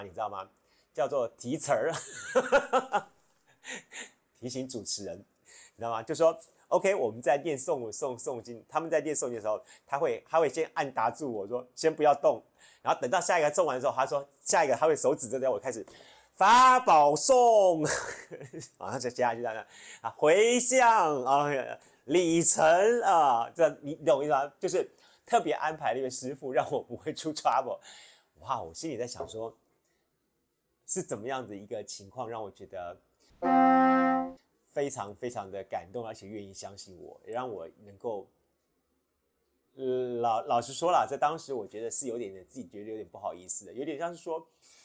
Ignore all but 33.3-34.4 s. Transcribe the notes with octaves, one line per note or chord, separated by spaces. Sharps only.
F3 C4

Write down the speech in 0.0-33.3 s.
你知道吗？叫做提词儿，提醒主持人，你知道吗？就说 OK，我们在念诵诵诵经，他们在念诵经的时候，他会他会先按答住我说先不要动，然后等到下一个诵完的时候，他说下一个他会手指着我开始。法宝颂，然后再接下去这样啊，回向啊，礼成啊，这你懂意思吗？就是 特别安排了一位师傅，让我不会出 trouble。哇，我心里在想说，是怎么样的一个情况，让我觉得